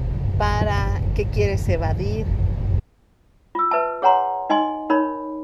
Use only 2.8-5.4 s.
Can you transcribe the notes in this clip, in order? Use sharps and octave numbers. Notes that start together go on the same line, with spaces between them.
F4 E6
B4 E5 A5
G#4 C#5 F#5 G#5 A#5 C6
D#4 D#5 G#5 C6
D#4 A#4 C#5 B5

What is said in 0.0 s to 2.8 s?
para qué quieres evadir,